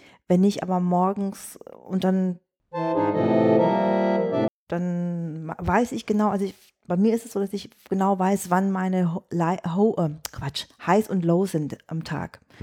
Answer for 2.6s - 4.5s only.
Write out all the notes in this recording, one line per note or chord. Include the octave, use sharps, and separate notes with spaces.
E3 C5 A5
G#2 D4 D#4 G#4
A2 C3 E3 F3 A4 D#5
F3 G3 A#3 A#4 E5
A2 C3 D4 D5 E5